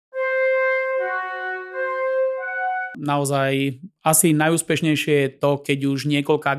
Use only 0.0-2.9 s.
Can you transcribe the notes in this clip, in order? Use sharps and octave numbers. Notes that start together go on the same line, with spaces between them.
C5
F#4
C5
F#5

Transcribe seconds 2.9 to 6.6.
a naozaj asi najúspešnejšie je to, keď už niekoľká